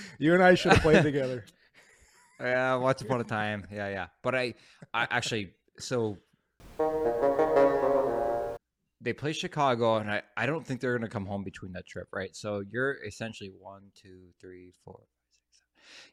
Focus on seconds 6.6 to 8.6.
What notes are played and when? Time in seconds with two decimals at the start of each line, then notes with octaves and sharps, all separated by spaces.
6.79 D#3
7.04 A#2
7.22 C#3
7.39 D#3
7.56 C#3
7.82 C3
7.88 C#3
7.96 C3
8.07 A#2